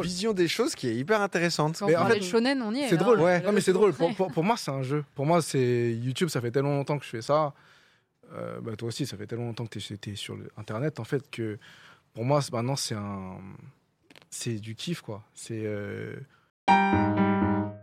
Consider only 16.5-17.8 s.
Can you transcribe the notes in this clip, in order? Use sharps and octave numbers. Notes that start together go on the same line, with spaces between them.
G3 G5 A#5
G#2
G3
G#2